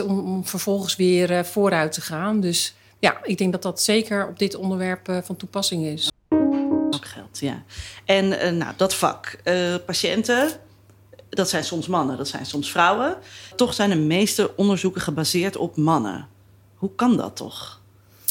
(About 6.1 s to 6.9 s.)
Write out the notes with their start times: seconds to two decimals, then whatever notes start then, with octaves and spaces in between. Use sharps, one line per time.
6.32 D#4
6.40 C#4
6.71 D#4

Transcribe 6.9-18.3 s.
Ook geldt, ja. En eh, nou, dat vak, patiënten, dat zijn soms mannen, dat zijn soms vrouwen. Toch zijn de meeste onderzoeken gebaseerd op mannen. Hoe kan dat toch?